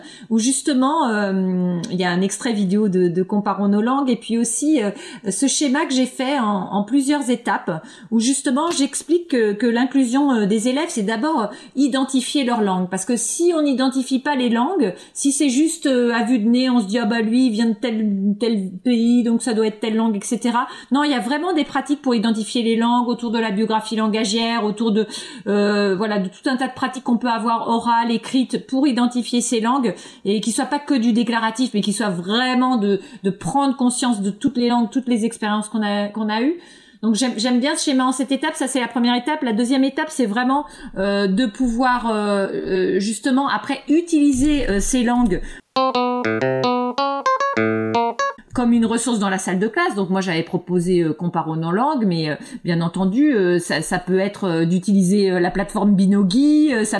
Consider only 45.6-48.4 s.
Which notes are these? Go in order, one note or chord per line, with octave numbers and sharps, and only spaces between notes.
C4
B3
A2
C3
B3
C#4
C5
C#5
A2
A#3
C#5